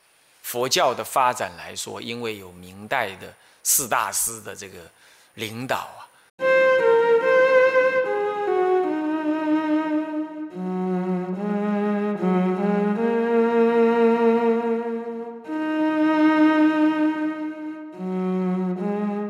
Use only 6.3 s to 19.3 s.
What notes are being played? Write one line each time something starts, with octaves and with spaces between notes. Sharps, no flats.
C5
A#4
C5
G#4
F#4
D#4
F#3
G#3
F#3
G#3
A#3
D#4
F#3
G#3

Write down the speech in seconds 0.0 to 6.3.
佛教的发展来说，因为有明代的四大师的这个领导啊，